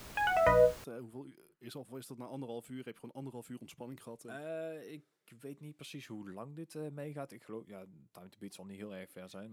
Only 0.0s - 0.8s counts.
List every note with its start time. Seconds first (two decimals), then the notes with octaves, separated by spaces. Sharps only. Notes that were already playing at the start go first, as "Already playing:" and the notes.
0.17 G#5
0.27 F#5
0.37 E5
0.46 A#1 B4 D#5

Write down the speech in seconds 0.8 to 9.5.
Hè? Hoeveel is, of is dat na anderhalf uur? Heb je gewoon anderhalf uur ontspanning gehad? Eh, ik weet niet precies hoe lang dit eh, meegaat. Ik geloof, ja, Time to Beat zal niet heel erg ver zijn.